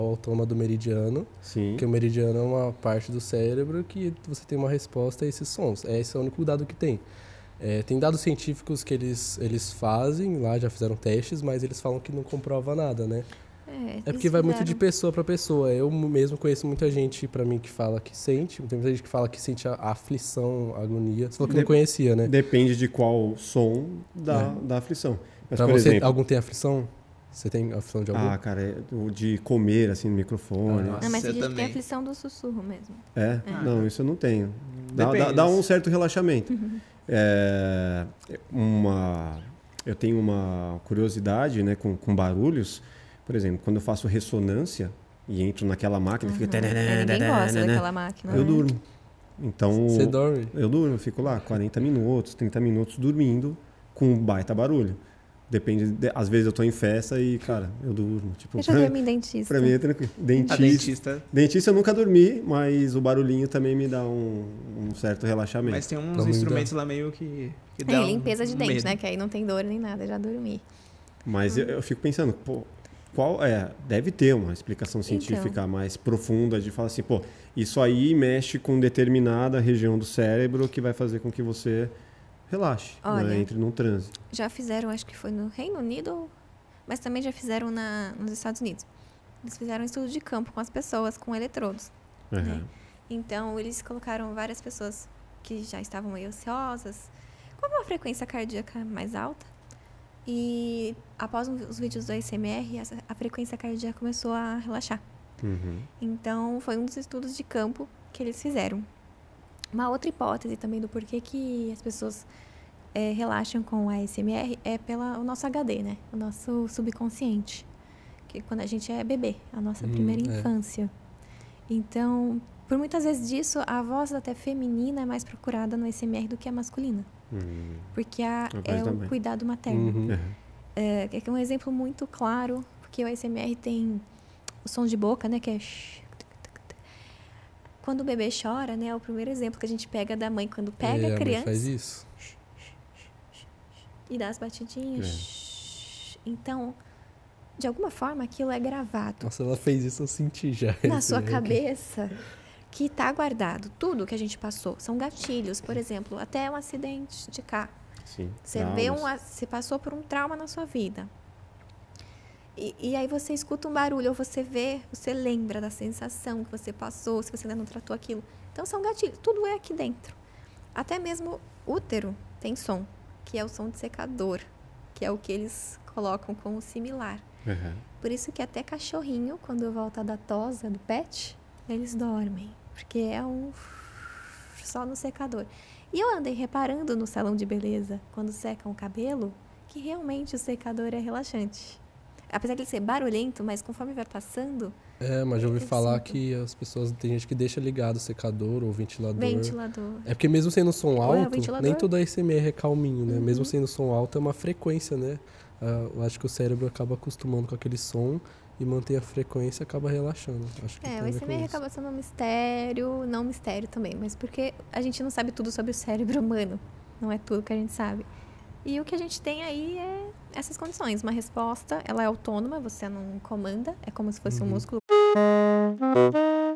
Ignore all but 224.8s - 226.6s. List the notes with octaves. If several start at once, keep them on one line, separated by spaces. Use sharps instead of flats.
G#4
G#3
C4
B2
D#4